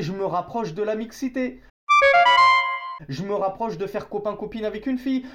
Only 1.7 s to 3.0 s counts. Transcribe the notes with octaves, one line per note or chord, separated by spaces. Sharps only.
D6
C#5
F5
B5
C6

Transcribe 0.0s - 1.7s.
je me rapproche de la mixité.